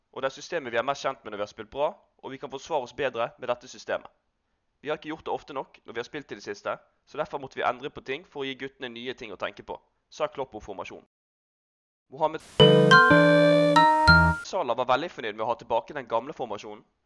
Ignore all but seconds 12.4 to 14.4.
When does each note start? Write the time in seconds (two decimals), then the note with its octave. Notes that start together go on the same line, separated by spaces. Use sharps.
12.60 D3 F3 G3 D#4 A4 B4
12.91 B3 C6 F6 G6
13.10 E3 D4 D5
13.76 D#4 A#5 E6
14.08 E2 E3 F6